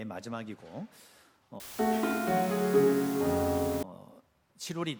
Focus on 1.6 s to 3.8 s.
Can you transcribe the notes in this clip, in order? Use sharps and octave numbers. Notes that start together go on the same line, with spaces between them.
A3 F#4
F4
F#3 F#4
G#4
C#3 G#4
F2